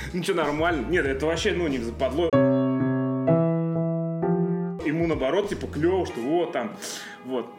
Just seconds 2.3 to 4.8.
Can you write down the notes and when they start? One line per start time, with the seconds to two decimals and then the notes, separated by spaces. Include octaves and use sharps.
2.33 C3 C#5
2.80 C3
3.27 E3 E5
3.75 E3
4.22 F3 G4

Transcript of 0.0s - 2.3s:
ну что, нормально. Нет, это вообще, ну, не западло.